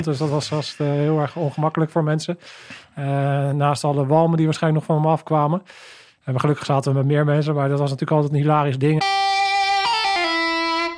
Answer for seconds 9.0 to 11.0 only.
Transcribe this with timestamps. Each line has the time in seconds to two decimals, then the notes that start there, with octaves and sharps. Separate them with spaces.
9.01 G4
9.85 A#4
9.93 A4
10.04 G4
10.16 F4
10.24 E4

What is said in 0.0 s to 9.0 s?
Dus dat was, heel erg ongemakkelijk voor mensen. Naast alle walmen die waarschijnlijk nog van me afkwamen. En gelukkig zaten we met meer mensen, maar dat was natuurlijk altijd een hilarisch ding.